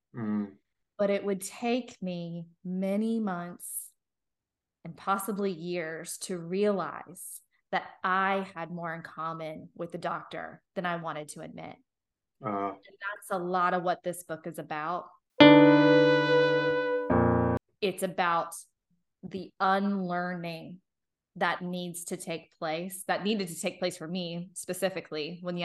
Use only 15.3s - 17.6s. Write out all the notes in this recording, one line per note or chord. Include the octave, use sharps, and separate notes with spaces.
D3 D4 D#4 B4
F2 A#2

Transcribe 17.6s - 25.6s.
It's about the unlearning that needs to take place, that needed to take place for me specifically when the